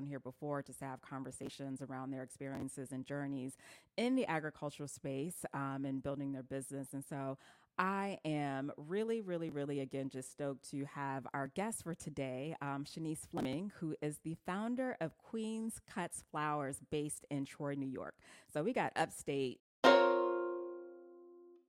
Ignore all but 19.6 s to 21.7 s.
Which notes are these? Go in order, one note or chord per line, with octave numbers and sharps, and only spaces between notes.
C4 F4 A#4 C5 C#5